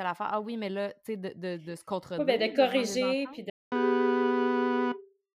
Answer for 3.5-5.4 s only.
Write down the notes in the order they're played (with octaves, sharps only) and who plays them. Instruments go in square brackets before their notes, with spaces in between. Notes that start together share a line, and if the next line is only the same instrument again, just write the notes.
[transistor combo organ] B3 [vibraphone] G4 G#4